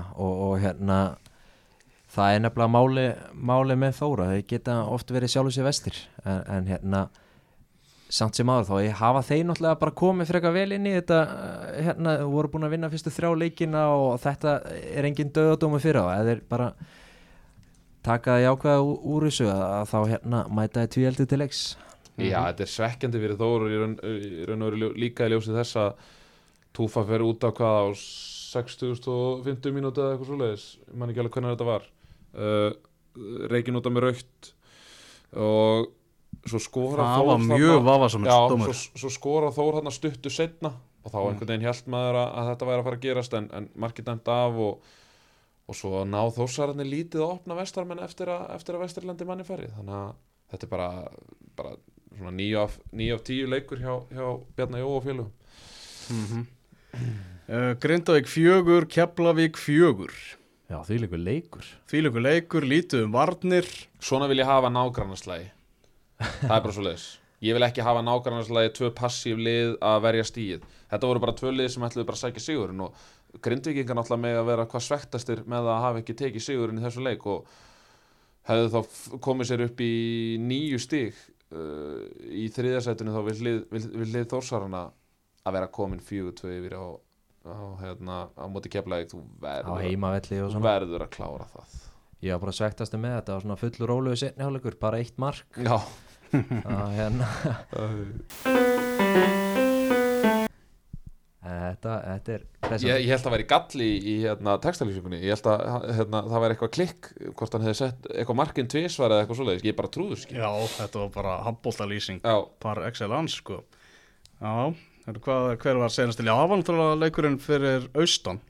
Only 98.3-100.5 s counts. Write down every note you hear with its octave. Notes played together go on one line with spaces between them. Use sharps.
C4
B3
B3
G3
F#3
G3
C4
B3
A3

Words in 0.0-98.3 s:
Og, og hérna það er nefnilega máli, máli með Þóra. Þeir geta oft verið sjálfur sér vestir. En, en hérna samt sem áður þá ég hafa þeir náttúrulega bara komið frekar vel inn í þetta eh, hérna, voru búin að vinna fyrstu þrjá leikina og þetta er engin döðadómi fyrir á eða þeir bara taka það jákvæða ú- úr þessu að, þá hérna mætaði tvíeldi til leiks. Já, þetta er svekkjandi fyrir Þór í raun, í raun og veru líka í ljósi þess að Túfa fer út á hvað á 6050 mínúti eða eitthvað svoleiðis. Ég man ekki alveg hvernig þetta var uh, Reikin út á með raukt og svo skora Það var mjög vafasamur Já, dómur. svo, svo skora Þór hann stuttu setna og þá Mm. einhvern veginn hjælt maður að, að þetta væri að fara að gerast en, en markið dæmt af og, og svo ná Þórsararnir lítið að opna vestarmenn eftir að, eftir að vestarlandi manni færið þannig að þetta er bara, bara svona 9 af, 9 af 10 leikur hjá, hjá Bjarnar Jó og félugum uh, Grindavík fjögur, Keflavík fjögur Já, því leikur. Leikur Þvílöku leikur, lítið um varnir. Svona vil ég hafa nágrannaslægi Það er bara svo leiðis Ég vil ekki hafa nágrannaslægi tvö passív lið að verja stíð Þetta voru bara tvö lið sem ætluðu bara að sækja sigurinn og Grindvíkingar náttúrulega með að vera hvað svektastir með að hafa ekki tekið sigurinn í þessu leik og hefðu þá komið sér upp í nýju stíg uh, í þriðasætinu þá vil lið, lið Þórsarana að vera komin fjögur tvö yfir á, á, hérna, á móti keflaðið þú á verður, heimavelli og þú svona. verður að klára það. Ég var bara svektastu með þetta og svona fullur róluðu setni hálfleikur, bara eitt mark. Já, að hérna